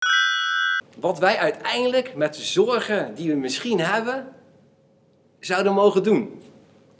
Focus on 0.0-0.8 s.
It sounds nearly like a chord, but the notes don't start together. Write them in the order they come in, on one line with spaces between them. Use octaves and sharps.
F#6 E6 G6 B6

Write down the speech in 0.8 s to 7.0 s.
Wat wij uiteindelijk met zorgen die we misschien hebben, zouden mogen doen.